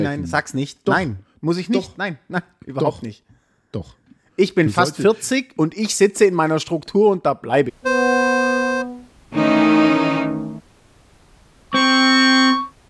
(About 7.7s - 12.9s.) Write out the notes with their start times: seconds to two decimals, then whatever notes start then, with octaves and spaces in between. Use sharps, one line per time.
7.85 B3 C5
9.34 D#3 E3 A3 C#4 D#4
11.74 C4 C#6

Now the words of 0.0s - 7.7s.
nein, nein, sag's nicht. Doch. Nein, muss ich nicht. Doch. Nein, nein, überhaupt Doch. nicht. Doch. Ich bin Du fast solltest- 40 und ich sitze in meiner Struktur und da bleibe